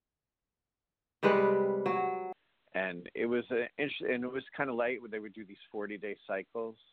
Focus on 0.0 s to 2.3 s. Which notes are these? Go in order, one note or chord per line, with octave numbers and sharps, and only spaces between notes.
C3 G3 G#3 B4
F#3